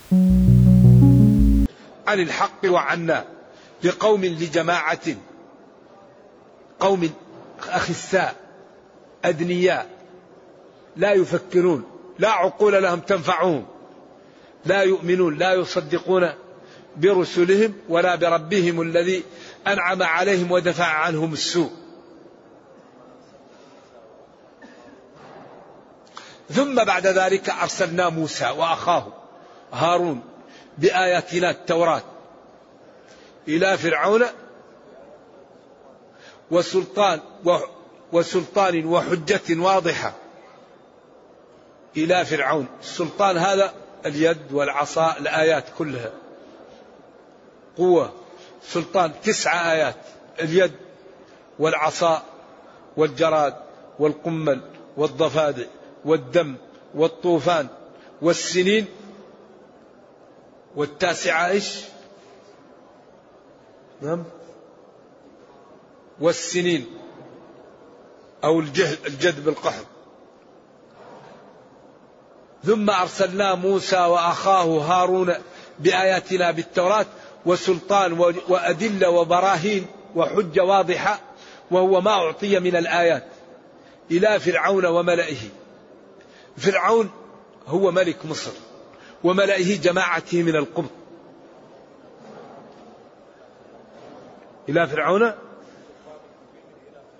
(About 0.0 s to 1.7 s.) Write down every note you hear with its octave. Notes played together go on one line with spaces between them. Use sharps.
F#3
B1
B2
F#3
B2
C#4
G#3
A1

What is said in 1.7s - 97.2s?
عن الحق وعنا لقوم لجماعة قوم أخساء أدنياء لا يفكرون لا عقول لهم تنفعهم لا يؤمنون لا يصدقون برسلهم ولا بربهم الذي أنعم عليهم ودفع عنهم السوء. ثم بعد ذلك أرسلنا موسى وأخاه هارون بآياتنا التوراة إلى فرعون وسلطان وسلطان وحجة واضحة إلى فرعون. السلطان هذا اليد والعصا الآيات كلها قوة. سلطان تسع آيات اليد والعصا والجراد والقمل والضفادع والدم والطوفان والسنين والتاسعة إيش؟ نعم. والسنين. أو الجهد الجد بالقحط. ثم أرسلنا موسى وأخاه هارون بآياتنا بالتوراة وسلطان وأدلة وبراهين وحجة واضحة وهو ما أعطي من الآيات إلى فرعون وملئه. فرعون هو ملك مصر. وملئه جماعته من القبط. إلى فرعون؟